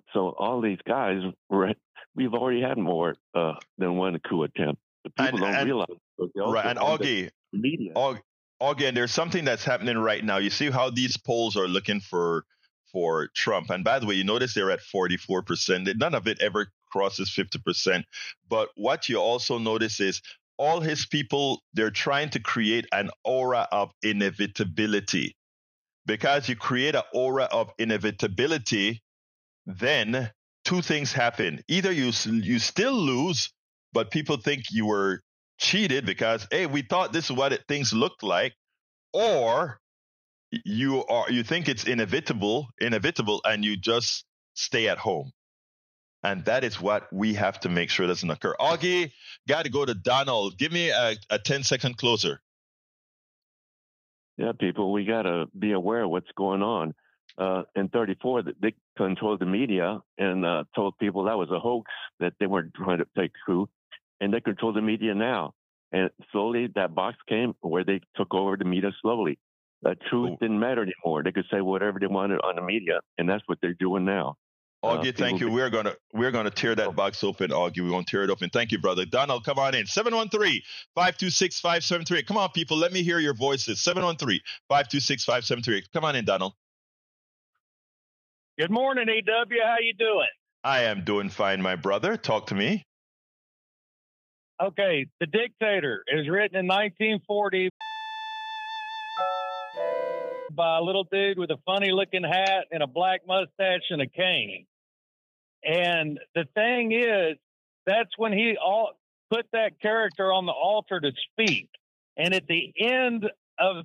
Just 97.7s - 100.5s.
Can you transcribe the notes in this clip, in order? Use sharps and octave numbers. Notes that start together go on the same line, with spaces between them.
A5
C#5 F#5 E6
B4 C5 D5 E5